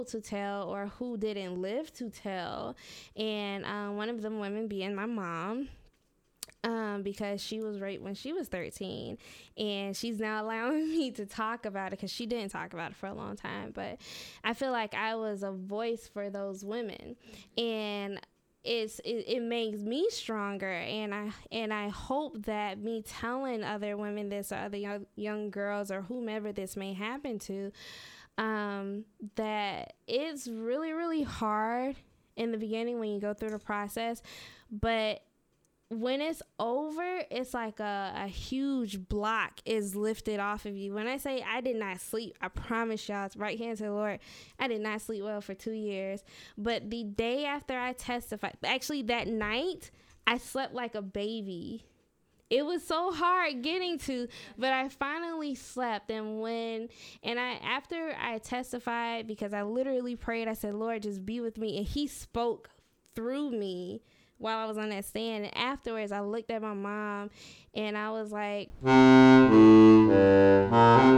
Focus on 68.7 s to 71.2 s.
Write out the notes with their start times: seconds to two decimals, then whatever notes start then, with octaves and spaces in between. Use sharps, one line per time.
68.84 C3
69.45 A2
70.05 G2
70.66 A#2
70.96 C3